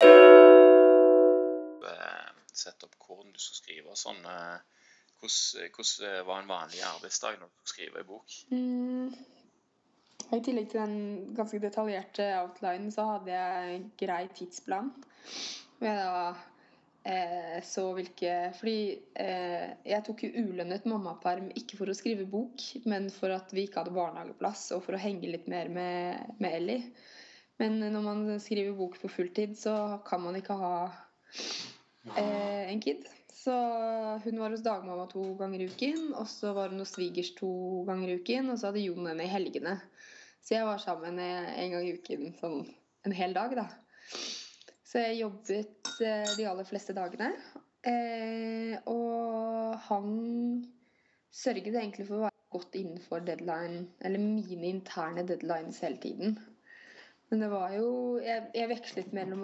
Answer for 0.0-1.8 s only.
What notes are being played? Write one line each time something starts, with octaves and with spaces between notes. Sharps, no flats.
D#4 F#4 B4 C#5 E5